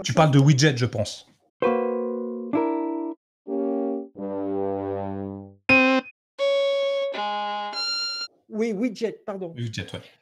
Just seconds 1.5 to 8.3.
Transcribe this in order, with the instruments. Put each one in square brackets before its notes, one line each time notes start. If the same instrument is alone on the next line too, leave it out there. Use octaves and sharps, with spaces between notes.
[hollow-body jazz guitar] A#3 F#4 B4 C5
D4 E4 A#4
[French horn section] A#3 C#4 G4
G2
[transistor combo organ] C4 [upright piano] D#7
[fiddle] C#5
G#3
F6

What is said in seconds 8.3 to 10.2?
Oui, widget, pardon. Widget, ouais.